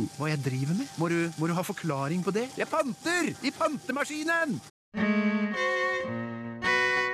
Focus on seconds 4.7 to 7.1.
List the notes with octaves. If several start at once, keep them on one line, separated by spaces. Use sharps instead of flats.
G#3 A3
F#4 C5
A#2
F#4 B4